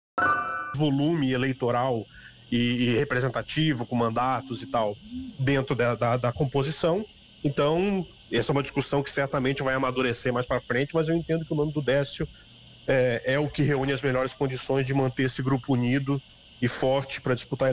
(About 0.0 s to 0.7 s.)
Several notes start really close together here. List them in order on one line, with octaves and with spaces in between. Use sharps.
E6 F#6 D6